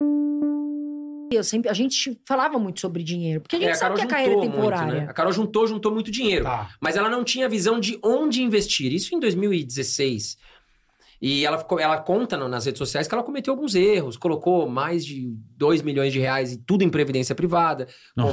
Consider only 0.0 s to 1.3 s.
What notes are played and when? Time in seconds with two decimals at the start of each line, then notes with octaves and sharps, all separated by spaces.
0.01 D4
0.42 D4